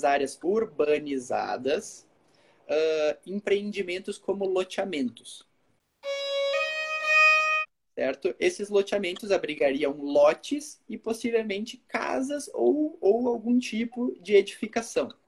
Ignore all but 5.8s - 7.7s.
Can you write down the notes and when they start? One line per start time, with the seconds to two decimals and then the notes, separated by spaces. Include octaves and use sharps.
6.04 C#5
6.53 D#5
7.02 D#5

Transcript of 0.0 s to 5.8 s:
áreas urbanizadas uh, empreendimentos como loteamentos,